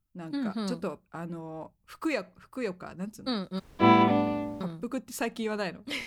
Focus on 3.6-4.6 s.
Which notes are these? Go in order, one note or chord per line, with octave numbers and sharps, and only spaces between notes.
A2 G3 B3 E4
D4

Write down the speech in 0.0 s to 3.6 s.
なんか、うんうん。ちょっとあのふくやふくよかなんつうの、うんうん。